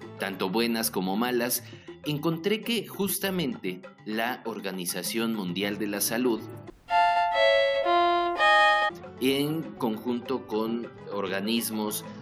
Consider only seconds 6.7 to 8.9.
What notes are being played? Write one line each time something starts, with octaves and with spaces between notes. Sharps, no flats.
F5 A5
C#5 E5
F4
D#5 G#5